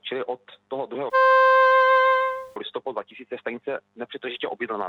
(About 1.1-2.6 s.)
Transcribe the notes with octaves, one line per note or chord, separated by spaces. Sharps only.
C5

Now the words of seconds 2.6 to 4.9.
listopadu 2000 stanice nepřetržitě obydlená.